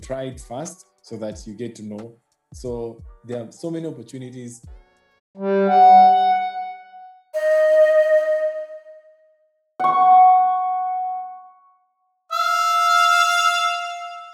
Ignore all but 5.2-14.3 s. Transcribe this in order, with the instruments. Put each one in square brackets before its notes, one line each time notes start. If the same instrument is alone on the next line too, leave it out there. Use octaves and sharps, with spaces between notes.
[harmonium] G3
F#5
[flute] D#5
[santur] F#5 C#6
[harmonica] F5 E6